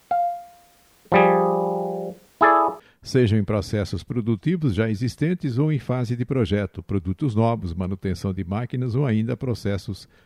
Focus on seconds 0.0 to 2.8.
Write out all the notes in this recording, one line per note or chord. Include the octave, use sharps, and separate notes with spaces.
F5
F3 G3 G#4
E4 G#4 A4 D5